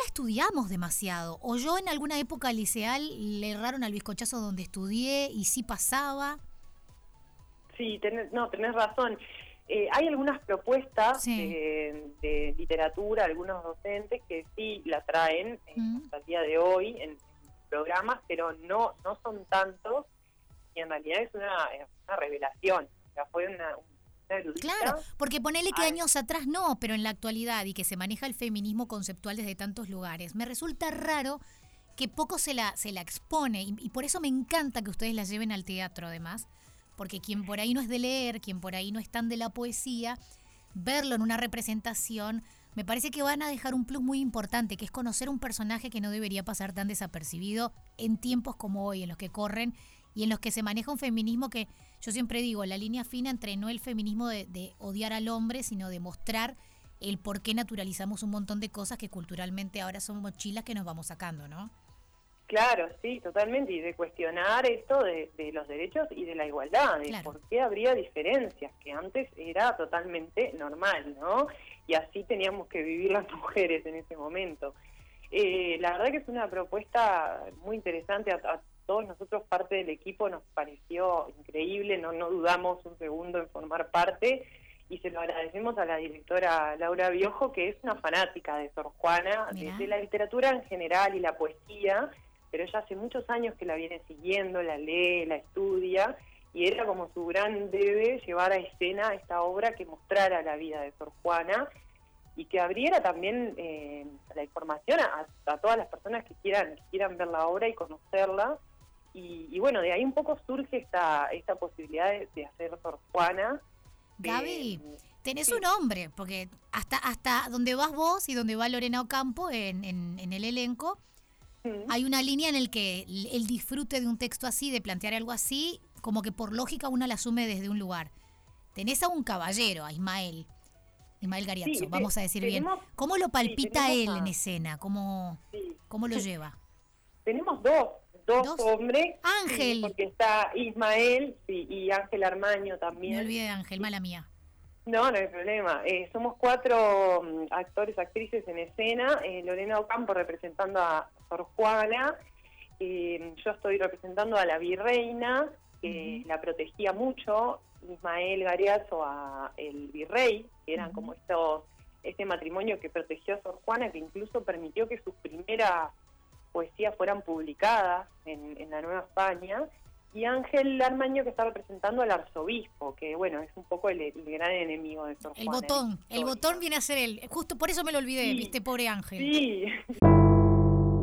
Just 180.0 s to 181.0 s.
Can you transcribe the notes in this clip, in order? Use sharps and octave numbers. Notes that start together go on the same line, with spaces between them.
G1 E4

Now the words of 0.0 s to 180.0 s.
estudiamos demasiado. O yo en alguna época liceal le erraron al bizcochazo donde estudié y sí pasaba. Sí, tenés, no, tenés razón. Eh, hay algunas propuestas de, literatura, algunos docentes que sí la traen eh, hasta el día de hoy en, programas, pero no, no son tantos y en realidad es una, una revelación. O sea, fue una, Claro, porque ponele que años atrás no, pero en la actualidad y que se maneja el feminismo conceptual desde tantos lugares, me resulta raro que poco se la, se la expone. Y, y por eso me encanta que ustedes la lleven al teatro además, porque quien por ahí no es de leer, quien por ahí no es tan de la poesía, verlo en una representación, me parece que van a dejar un plus muy importante, que es conocer un personaje que no debería pasar tan desapercibido en tiempos como hoy, en los que corren y en los que se maneja un feminismo que yo siempre digo, la línea fina entre no el feminismo de, odiar al hombre, sino de mostrar el por qué naturalizamos un montón de cosas que culturalmente ahora son mochilas que nos vamos sacando, ¿no? Claro, sí, totalmente, y de cuestionar esto de, los derechos y de la igualdad, de por qué habría diferencias, que antes era totalmente normal, ¿no? Y así teníamos que vivir las mujeres en ese momento. Eh, la verdad que es una propuesta muy interesante, a, todos nosotros, parte del equipo, nos pareció increíble, no, no dudamos un segundo en formar parte y se lo agradecemos a la directora Laura Biojo, que es una fanática de Sor Juana, de, la literatura en general y la poesía, pero ella hace muchos años que la viene siguiendo, la lee, la estudia, y era como su gran debe llevar a escena esta obra que mostrara la vida de Sor Juana y que abriera también eh, la información a, a, todas las personas que quieran, que quieran ver la obra y conocerla y, bueno, de ahí un poco surge esta, esta posibilidad de, hacer Sor Juana. Gaby, tenés un nombre, porque hasta, hasta donde vas vos y donde va Lorena Ocampo en, en, el elenco, hay una línea en el que el disfrute de un texto así, de plantear algo así, como que por lógica una la asume desde un lugar. Tenés a un caballero, a Ismael. Ismael Gariazzo, vamos a decir bien. ¿Cómo lo palpita él en escena? ¿Cómo, cómo lo lleva? Tenemos dos, dos, hombres. Ángel. Porque está Ismael y Ángel Armaño también. Me olvidé de Ángel, mala mía. No, no hay problema. Eh, somos cuatro mm, actores, actrices en escena. Eh, Lorena Ocampo representando a Sor Juana. Eh, yo estoy representando a la virreina, que la protegía mucho. Ismael Gariazo a el virrey, que eran como estos este matrimonio que protegió a Sor Juana, que incluso permitió que sus primeras poesías fueran publicadas en, la Nueva España, y Ángel Armaño que está representando al arzobispo, que bueno, es un poco el, gran enemigo de Sor El botón, el botón viene a ser él, justo por eso me lo olvidé, viste, pobre Ángel. Sí,